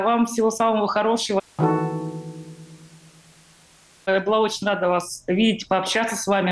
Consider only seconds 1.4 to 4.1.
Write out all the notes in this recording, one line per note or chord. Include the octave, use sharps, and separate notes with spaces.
D#3 E3 F#4 A4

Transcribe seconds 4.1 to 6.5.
Я была очень рада вас видеть, пообщаться с вами.